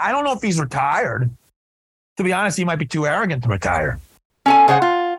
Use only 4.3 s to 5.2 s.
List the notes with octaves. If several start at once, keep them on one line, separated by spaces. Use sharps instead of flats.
C#4 A4 G#5
C#3 G#4 C5 F#5
F4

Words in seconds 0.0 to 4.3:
I don't know if he's retired. To be honest, he might be too arrogant to retire,